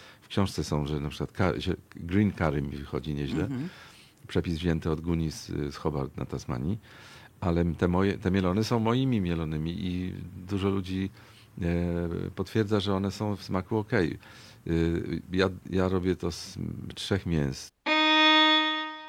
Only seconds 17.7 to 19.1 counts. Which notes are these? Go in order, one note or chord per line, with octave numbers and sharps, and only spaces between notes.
D#4